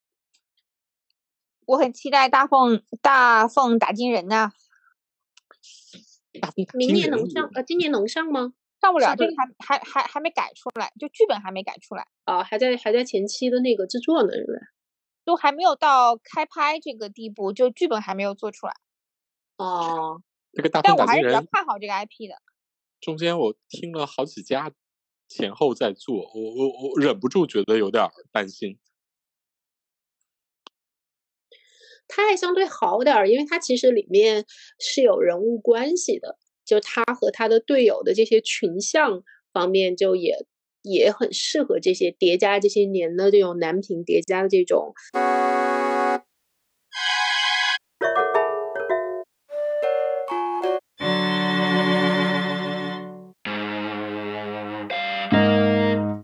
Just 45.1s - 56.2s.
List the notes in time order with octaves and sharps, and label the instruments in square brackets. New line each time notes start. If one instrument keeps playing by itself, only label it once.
[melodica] B3 C#4 F#4 G#4
[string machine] F#5 G#5 B5 C6 G6 G#6
[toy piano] F4 A#4 C#5 D5 E5 C#6
A4 A#4 C#5 F#5 D6
G#4 A#4 E5 G#5 A5 B5
A#4 C#5
F#4 E5 F5
[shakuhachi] D5
[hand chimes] A#4 C#5 F#5
[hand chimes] F4 A#5 C#6 [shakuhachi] G#5
[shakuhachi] F#4 [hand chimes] C#5 D5 F#5
[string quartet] D3 F#3 D4 F#4 C6 A6
[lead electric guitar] G#2
G3 F5
[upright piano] G#2 D#4 [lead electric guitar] A#3 A#4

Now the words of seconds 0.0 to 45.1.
我很期待大凤大凤打金人呐、大部明年年能上？呃，今年能上吗？上不了，这个还还还还没改出来，就剧本还没改出来，啊，还在还在前期的那个制作呢，是不是？都还没有到开拍这个地步，就剧本还没有做出来。哦，这个大但我还是比较风打金人看好这个 IP 的。中间我听了好几家前后在做，我我我忍不住觉得有点儿担心。它还相对好点儿，因为它其实里面是有人物关系的，就他和他的队友的这些群像方面，就也也很适合这些叠加这些年的这种男频叠加的这种